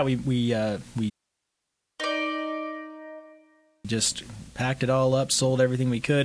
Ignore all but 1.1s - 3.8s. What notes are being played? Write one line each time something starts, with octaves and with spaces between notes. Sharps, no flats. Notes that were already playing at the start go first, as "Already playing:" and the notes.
D#4 D5